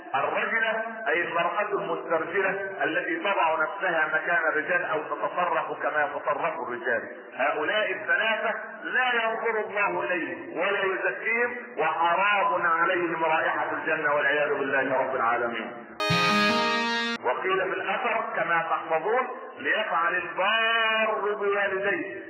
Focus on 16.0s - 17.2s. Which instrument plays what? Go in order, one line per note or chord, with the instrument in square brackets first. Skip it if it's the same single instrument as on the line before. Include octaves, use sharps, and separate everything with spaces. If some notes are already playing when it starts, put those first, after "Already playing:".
Already playing: [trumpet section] D#4 G#4 D#5
[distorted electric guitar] F3
G#3
A#3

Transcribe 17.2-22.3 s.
وقيل في الأثر كما تحفظون ليفعل البار بوالديه.